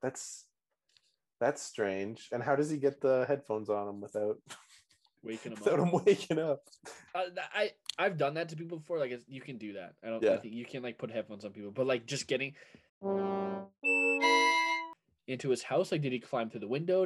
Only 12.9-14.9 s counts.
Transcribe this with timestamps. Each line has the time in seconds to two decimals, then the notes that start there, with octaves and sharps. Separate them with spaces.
13.04 F#2 A2 G3
13.85 C#4 A#4 E7
14.21 E4 B5 C7